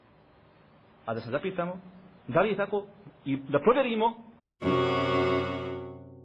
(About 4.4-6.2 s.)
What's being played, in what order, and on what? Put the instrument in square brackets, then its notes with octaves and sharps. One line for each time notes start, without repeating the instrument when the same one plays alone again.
[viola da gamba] F#2 C3 F#4